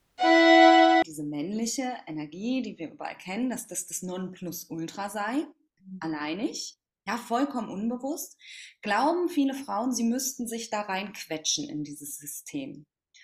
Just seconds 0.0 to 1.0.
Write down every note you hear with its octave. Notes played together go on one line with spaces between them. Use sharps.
E4 F#5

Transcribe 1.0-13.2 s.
diese männliche Energie, die wir überall kennen, dass das das Nonplusultra sei, mhm. alleinig, ja, vollkommen unbewusst, glauben viele Frauen, sie müssten sich da reinquetschen in dieses System